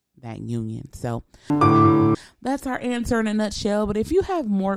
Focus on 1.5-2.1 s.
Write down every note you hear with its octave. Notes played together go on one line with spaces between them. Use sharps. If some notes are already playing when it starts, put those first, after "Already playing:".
Already playing: D3
A2 D6
A2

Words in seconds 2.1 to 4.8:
that's our answer in a nutshell. But if you have more